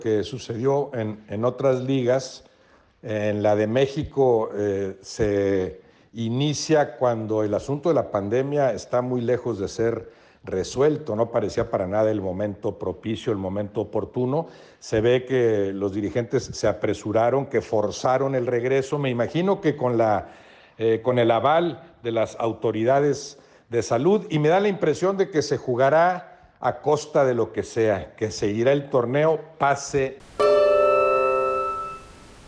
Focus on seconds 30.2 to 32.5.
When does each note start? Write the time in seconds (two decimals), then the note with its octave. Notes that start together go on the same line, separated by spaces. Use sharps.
30.40 C3 G#4 D5 A5 E6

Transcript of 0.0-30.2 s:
que sucedió en, otras ligas, en la de México eh, se inicia cuando el asunto de la pandemia está muy lejos de ser resuelto, no parecía para nada el momento propicio, el momento oportuno. Se ve que los dirigentes se apresuraron, que forzaron el regreso. Me imagino que con, la, eh, con el aval de las autoridades de salud y me da la impresión de que se jugará a costa de lo que sea, que seguirá el torneo pase